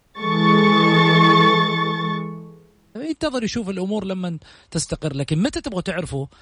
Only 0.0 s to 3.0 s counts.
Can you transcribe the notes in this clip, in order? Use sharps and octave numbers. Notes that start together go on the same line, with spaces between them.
E3 G#3 A4 C#6 A6